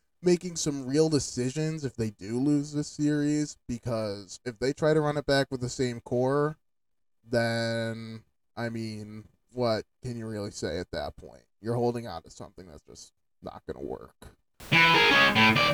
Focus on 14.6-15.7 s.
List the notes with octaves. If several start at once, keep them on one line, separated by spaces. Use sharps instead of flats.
E3
G#4 A#4
G#3 C#4
A2
D#2 D5